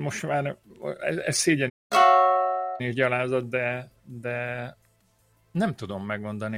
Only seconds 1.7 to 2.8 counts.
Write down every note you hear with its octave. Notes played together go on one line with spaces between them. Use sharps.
F#4 C#5 E5 F5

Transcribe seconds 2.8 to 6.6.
és gyalázat, de, de nem tudom megmondani,